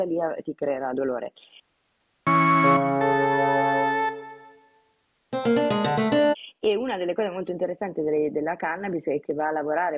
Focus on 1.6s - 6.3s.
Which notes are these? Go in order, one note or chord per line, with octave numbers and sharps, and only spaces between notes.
E3 C#4 C#6
C#3
A4
C4
A#3
D4
G#3
D3
A3
D4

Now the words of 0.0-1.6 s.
lì ti creerà dolore.